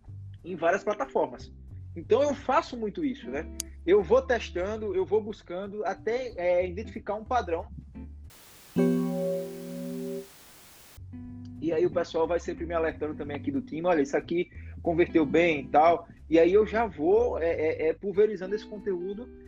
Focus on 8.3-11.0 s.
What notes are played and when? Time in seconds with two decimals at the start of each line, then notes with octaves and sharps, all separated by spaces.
8.76 F3 B3 G4 C#5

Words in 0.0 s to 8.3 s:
em várias plataformas. Então eu faço muito isso, né? Eu vou testando, eu vou buscando até é, identificar um padrão.